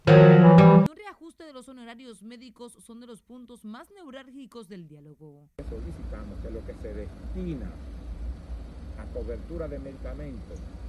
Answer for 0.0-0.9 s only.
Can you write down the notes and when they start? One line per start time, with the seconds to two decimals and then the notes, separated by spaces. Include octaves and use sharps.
0.07 D#3 F3 F#3
0.42 E3
0.58 G3